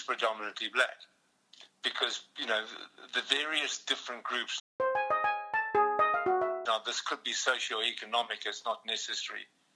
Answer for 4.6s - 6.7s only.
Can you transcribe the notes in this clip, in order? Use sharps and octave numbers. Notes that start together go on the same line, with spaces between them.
C5
G#5
D#5
G#5
A5
G#4
D#5
F5
F#4
E5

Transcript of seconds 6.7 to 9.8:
Now, this could be socio-economic; it's not necessarily